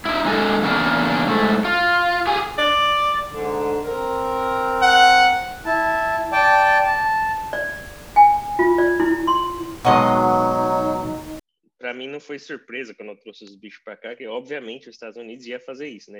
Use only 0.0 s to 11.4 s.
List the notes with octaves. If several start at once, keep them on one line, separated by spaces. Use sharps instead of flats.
D#4 E4
D3 G#3 A#3 A4 D#5
E2 C#3 A#3 D4 D#4
G#2 A3
F4
G4 G#4 G#5
D5
G#2 D3
C4 A#4
F#5
E4 A5
D5 G5 A5
A5
D5
G#5
F4
D5
E4
C6
B2 D#3 F#3 G#3 D#4 F#4 D#5 C6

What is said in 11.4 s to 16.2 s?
Para mim não foi surpresa quando eu trouxe os bichos para cá, que obviamente os Estados Unidos ia fazer isso, né?